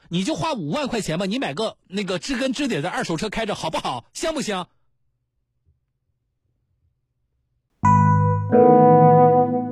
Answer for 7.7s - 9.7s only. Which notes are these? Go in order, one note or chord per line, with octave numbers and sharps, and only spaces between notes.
G#1 B4
A2 D#3 E3 B3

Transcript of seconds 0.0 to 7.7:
你就花五万块钱吧，你买个那个知根知底的二手车开着好不好？香不香？